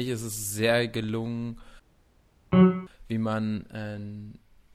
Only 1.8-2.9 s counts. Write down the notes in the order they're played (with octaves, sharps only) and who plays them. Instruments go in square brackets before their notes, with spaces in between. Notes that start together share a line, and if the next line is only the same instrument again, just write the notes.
[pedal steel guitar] F#3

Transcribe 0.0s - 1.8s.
ich, ist es sehr gelungen,